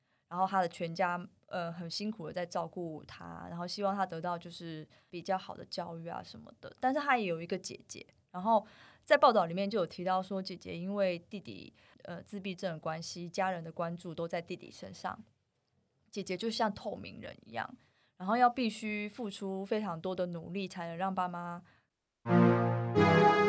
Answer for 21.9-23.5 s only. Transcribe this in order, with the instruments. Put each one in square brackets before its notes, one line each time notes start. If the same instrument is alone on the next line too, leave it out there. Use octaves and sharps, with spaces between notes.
[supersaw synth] A#2 F3
G2 E3 G#4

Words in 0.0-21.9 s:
然后他的全家呃很辛苦的在照顾他，然后希望他得到就是比较好的教育啊什么的。但是他也有一个姐姐，然后在报道里面就有提到说，姐姐因为弟弟呃自闭症的关系，家人的关注都在弟弟身上，姐姐就像透明人一样。然后要必须付出非常多的努力，才能让爸妈